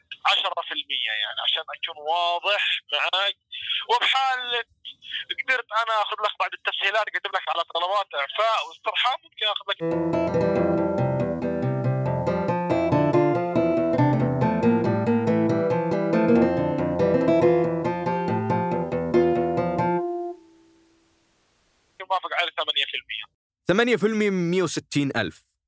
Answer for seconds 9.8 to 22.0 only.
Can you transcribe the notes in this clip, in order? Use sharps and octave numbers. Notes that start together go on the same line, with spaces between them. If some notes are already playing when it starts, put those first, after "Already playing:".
Already playing: E3
F2
F2 E4
G3
E3
G3
F2
F2
C3
E2
E2 G3
C3
C3
F2
F3 G3
F3
F2 E4
D3 E4
D3 F4
F3
E2 E4
E2
C4
C3 D4
A3
E2
F3 A3
A2 A#3
A2 G3
A2 A#3
E3 A3
E3 G3
E3 F3
E3 G3
F3 A3
A#3
F2
C4
D3
F2
E3 G3
C4
F2
E4
E3 F4
F2
F3 F4
F3 G4
A2
F3
E2
E2
E2 F4
E2
F3
F3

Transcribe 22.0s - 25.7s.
الموافقة على 8% 8% من 160 ألف.